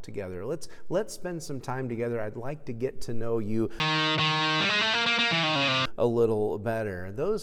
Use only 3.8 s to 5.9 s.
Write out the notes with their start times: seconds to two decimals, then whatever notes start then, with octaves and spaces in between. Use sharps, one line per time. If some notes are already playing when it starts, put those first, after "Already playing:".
Already playing: D#3
4.19 D#3
4.60 G3
4.69 G#3
4.81 A3
4.94 A#3
5.06 A#3
5.19 A#3
5.31 E3
5.43 D#3
5.56 C#3
5.68 C3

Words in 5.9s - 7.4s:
a little better." Those